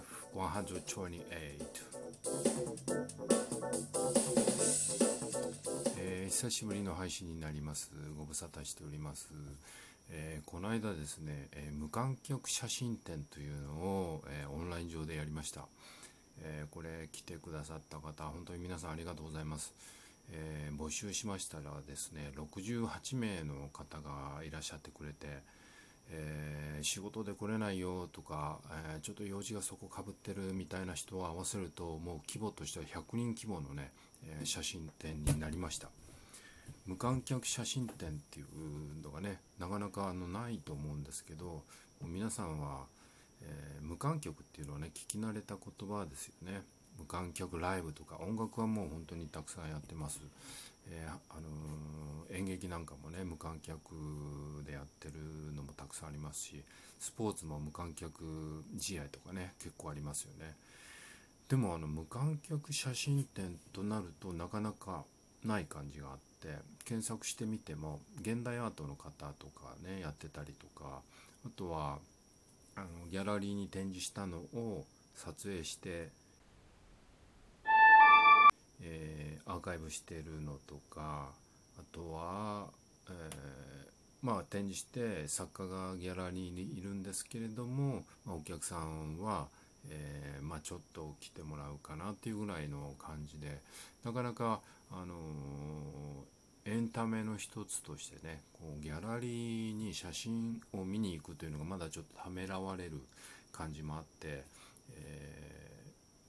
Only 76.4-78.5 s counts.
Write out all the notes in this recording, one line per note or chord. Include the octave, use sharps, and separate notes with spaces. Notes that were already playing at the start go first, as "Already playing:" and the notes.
A5
D6